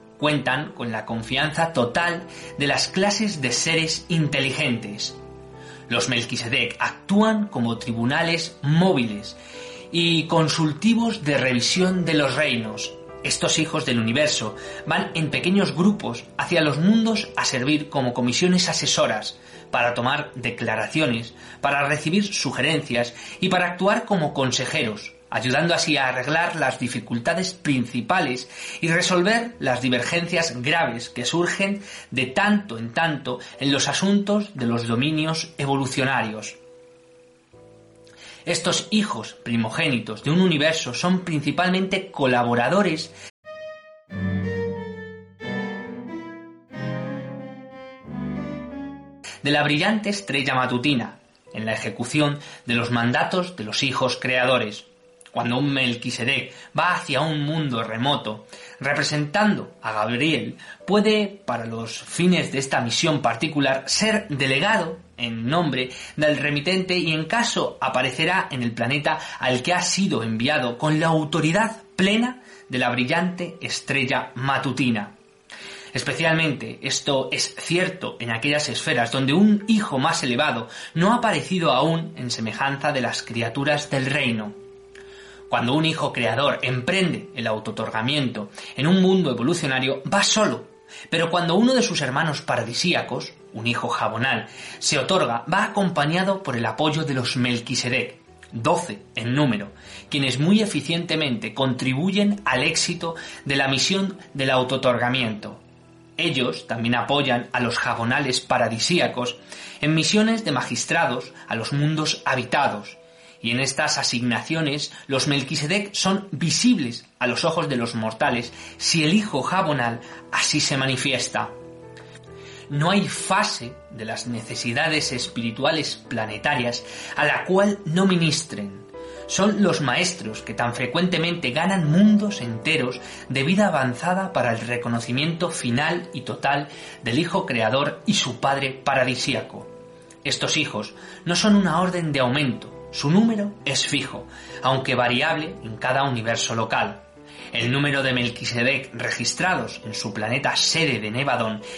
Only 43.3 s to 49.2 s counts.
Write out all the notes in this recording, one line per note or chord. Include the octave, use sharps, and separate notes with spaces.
D#5
G2 D3 F#3 A3 D5
A#4
A4
B2 G3 A#3 A4
E4
C3 F3 G#3 C4 D#4
C#4
C4
C4
D2 D3 G3 B3
D4
C#4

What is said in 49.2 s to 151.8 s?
de la brillante estrella matutina en la ejecución de los mandatos de los hijos creadores, cuando un Melquisedec va hacia un mundo remoto, representando a Gabriel, puede, para los fines de esta misión particular, ser delegado en nombre del remitente y en caso aparecerá en el planeta al que ha sido enviado con la autoridad plena de la brillante estrella matutina. Especialmente esto es cierto en aquellas esferas donde un hijo más elevado no ha aparecido aún en semejanza de las criaturas del reino. Cuando un hijo creador emprende el autotorgamiento en un mundo evolucionario, va solo. Pero cuando uno de sus hermanos paradisíacos, un hijo jabonal, se otorga, va acompañado por el apoyo de los Melquisedec, doce en número, quienes muy eficientemente contribuyen al éxito de la misión del autotorgamiento. Ellos también apoyan a los jabonales paradisíacos en misiones de magistrados a los mundos habitados, y en estas asignaciones los Melquisedec son visibles a los ojos de los mortales si el Hijo Jabonal así se manifiesta. No hay fase de las necesidades espirituales planetarias a la cual no ministren. Son los maestros que tan frecuentemente ganan mundos enteros de vida avanzada para el reconocimiento final y total del Hijo Creador y su Padre paradisíaco. Estos hijos no son una orden de aumento, su número es fijo, aunque variable en cada universo local. El número de Melquisedec registrados en su planeta sede de Nevadón